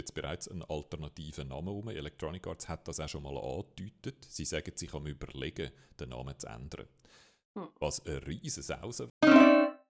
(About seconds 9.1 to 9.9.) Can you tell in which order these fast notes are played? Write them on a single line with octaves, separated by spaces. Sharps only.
D#4 C#4 C4 E5 D5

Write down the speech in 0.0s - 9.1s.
jetzt bereits ein alternativer Name um. Electronic Arts hat das auch schon mal angedeutet. Sie sagen sich am Überlegen, den Namen zu ändern. Hm. Was eine riesige Sause